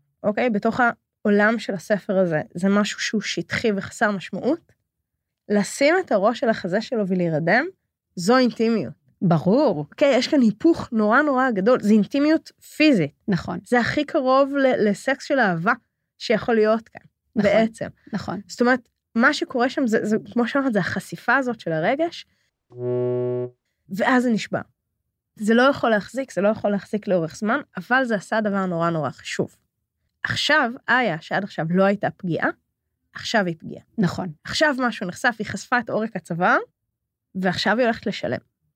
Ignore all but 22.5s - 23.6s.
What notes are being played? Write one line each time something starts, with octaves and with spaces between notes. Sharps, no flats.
B2